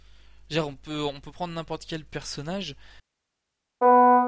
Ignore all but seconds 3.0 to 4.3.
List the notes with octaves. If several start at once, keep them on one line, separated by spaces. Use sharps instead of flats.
B3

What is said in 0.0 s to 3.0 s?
On peut, prendre n'importe quel personnage